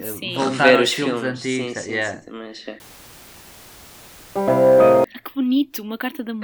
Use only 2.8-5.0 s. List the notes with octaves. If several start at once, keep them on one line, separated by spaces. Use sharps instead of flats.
G3
C3 E4 F5
A2 A#4 D#5 F5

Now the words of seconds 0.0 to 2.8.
Sim. voltar Ver aos os filmes, filmes. antigos. Sim, sim, yeah. sim.